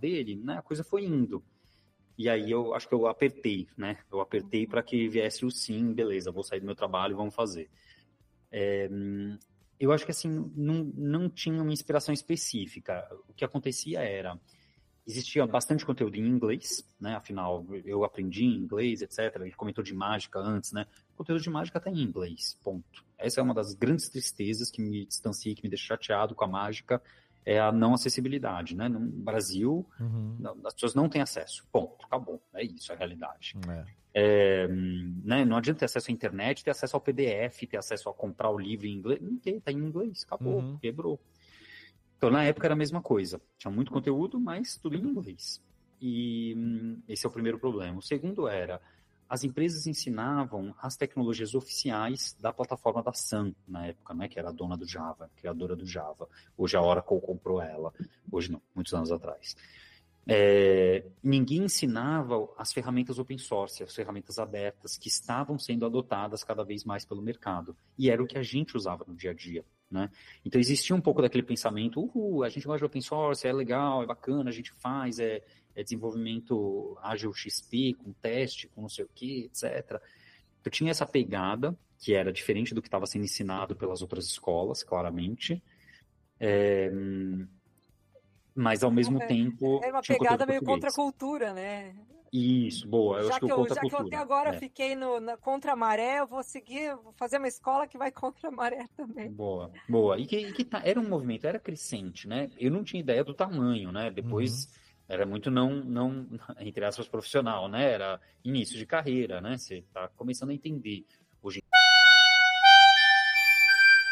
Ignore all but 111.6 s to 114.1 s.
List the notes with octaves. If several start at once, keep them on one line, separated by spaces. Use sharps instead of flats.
F#5
G5
A6
D7
G6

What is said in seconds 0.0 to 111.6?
dele, né? A coisa foi indo. E aí eu acho que eu apertei, né? Eu apertei para que viesse o sim, beleza, vou sair do meu trabalho e vamos fazer. É, eu acho que assim, não, não tinha uma inspiração específica. O que acontecia era, existia bastante conteúdo em inglês, né? Afinal, eu aprendi inglês, etc. Gente comentou de mágica antes, né? Conteúdo de mágica está em inglês, ponto. Essa é uma das grandes tristezas que me distancia, que me deixa chateado com a mágica, é a não acessibilidade, né? No Brasil, Uhum. não, as pessoas não têm acesso. Ponto, acabou. É isso, é a realidade. É. É, né, não adianta ter acesso à internet, ter acesso ao PDF, ter acesso a comprar o livro em inglês. Não tem, tá em inglês, acabou, Uhum. quebrou. Então, na época era a mesma coisa. Tinha muito conteúdo, mas tudo em inglês. E hum, esse é o primeiro problema. O segundo era, as empresas ensinavam as tecnologias oficiais da plataforma da Sun, na época, né, que era a dona do Java, criadora do Java. Hoje a Oracle comprou ela. Hoje não, muitos anos atrás. É, ninguém ensinava as ferramentas open source, as ferramentas abertas que estavam sendo adotadas cada vez mais pelo mercado. E era o que a gente usava no dia a dia. Né? Então existia um pouco daquele pensamento, a gente gosta de open source, é legal, é bacana, a gente faz, é, é desenvolvimento ágil XP, com teste, com não sei o que, etc. Eu tinha essa pegada, que era diferente do que estava sendo ensinado pelas outras escolas, claramente. É, hum, mas ao mesmo tempo. É uma tinha pegada meio português. contra a cultura, né? Isso, boa. Eu já acho que, eu, contra já a que eu cultura. até agora é. fiquei no, na, contra a maré, eu vou seguir, vou fazer uma escola que vai contra a maré também. Boa, boa. E que, e que tá- era um movimento, era crescente, né? Eu não tinha ideia do tamanho, né? Depois era muito não, não, entre aspas, profissional, né? Era início de carreira, né? Você tá começando a entender. Hoje